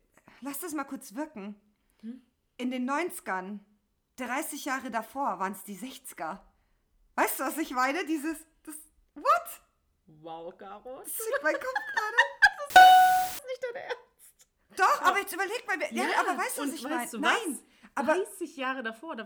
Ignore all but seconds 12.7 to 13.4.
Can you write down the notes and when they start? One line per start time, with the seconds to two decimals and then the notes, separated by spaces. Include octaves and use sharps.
12.76 F#5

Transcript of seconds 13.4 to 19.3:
ist nicht dein Ernst. Doch, aber jetzt überleg mal, ja, aber weißt du, was ich meine? Nein, aber 30 Jahre davor, da